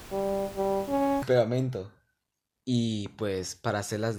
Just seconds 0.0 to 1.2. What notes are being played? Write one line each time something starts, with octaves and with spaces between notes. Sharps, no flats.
G3
G3
C#4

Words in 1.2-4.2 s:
pegamento y pues para hacerlas